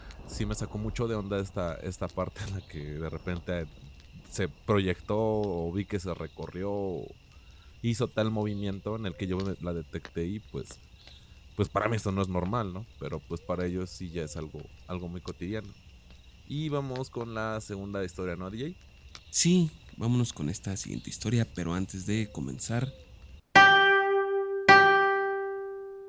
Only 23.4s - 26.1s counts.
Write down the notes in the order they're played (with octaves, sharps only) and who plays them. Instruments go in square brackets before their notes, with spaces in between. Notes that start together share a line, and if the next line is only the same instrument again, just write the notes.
[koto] G4
G4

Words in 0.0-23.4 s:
sí me sacó mucho de onda esta, esta parte en la que de repente se proyectó o vi que se recorrió hizo tal movimiento en el que yo la detecté y pues pues para mí esto no es normal, ¿no? Pero pues para ellos sí ya es algo, algo muy cotidiano. Y vamos con la segunda historia, ¿no, DJ? Sí, vámonos con esta siguiente historia, pero antes de comenzar,